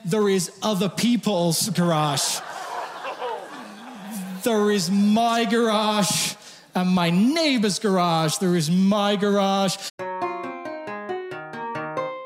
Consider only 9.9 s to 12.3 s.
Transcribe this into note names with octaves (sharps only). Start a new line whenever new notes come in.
F#3
F4
C4
D#4
G#3
F#4
D#3
A#3
D#3
C5